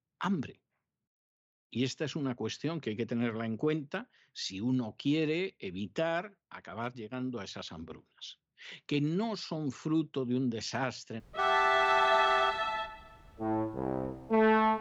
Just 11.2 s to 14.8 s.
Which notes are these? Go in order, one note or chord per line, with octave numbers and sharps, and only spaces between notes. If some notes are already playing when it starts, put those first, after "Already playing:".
G4 E5 F#5 A5
A2
C2
A3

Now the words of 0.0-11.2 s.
hambre. Y esta es una cuestión que hay que tenerla en cuenta si uno quiere evitar acabar llegando a esas hambrunas, que no son fruto de un desastre